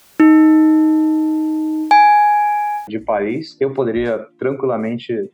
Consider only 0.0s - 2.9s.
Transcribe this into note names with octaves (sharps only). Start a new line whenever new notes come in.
D#4
G#5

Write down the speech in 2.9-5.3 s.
de Paris. Eu poderia tranquilamente